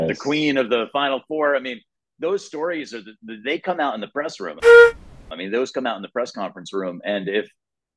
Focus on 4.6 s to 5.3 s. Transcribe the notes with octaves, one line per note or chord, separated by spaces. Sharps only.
A#4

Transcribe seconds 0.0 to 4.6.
the, the queen of the final four. I mean those stories are the, they come out in the press room.